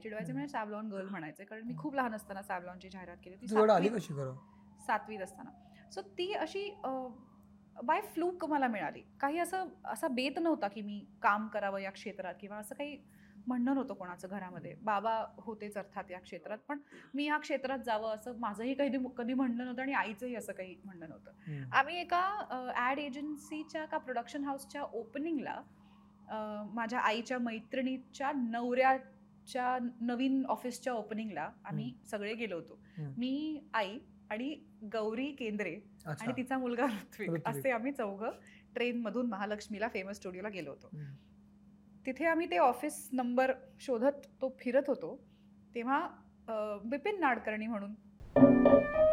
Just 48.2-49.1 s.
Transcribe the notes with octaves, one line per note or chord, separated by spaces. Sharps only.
C#3 F#3 B3 D5
D5
D#5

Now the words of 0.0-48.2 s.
चिडवायचे म्हणजे सॅव्लॉन गर्ल म्हणायचे कारण मी खूप लहान असताना सॅव्लॉनची जाहिरात केली खरं? सातवीत असताना. सो ती अशी बाय फ्लूक मला मिळाली. काही असं असा बेत नव्हता की मी काम करावं या क्षेत्रात किंवा असं काही म्हणणं नव्हतं कोणाचं घरामध्ये. बाबा होतेच अर्थात या क्षेत्रात पण मी या क्षेत्रात जावं असं माझंही कधी कधी म्हणणं नव्हतं आणि आईचंही असं काही म्हणणं नव्हतं. आम्ही एका ॲड एजन्सीच्या का प्रोडक्शन हाऊसच्या ओपनिंगला माझ्या आईच्या मैत्रिणीच्या नवऱ्याच्या नवीन ऑफिसच्या ओपनिंगला आम्ही सगळे गेलो होतो. मी आई आणि गौरी केंद्रे आणि तिचा मुलगा ऋत्विक. असे आम्ही चौघं ट्रेनमधून महालक्ष्मीला फेमस स्टुडिओला गेलो होतो. तिथे आम्ही ते ऑफिस नंबर शोधत तो फिरत होतो तेव्हा बिपिन नाडकर्णी म्हणून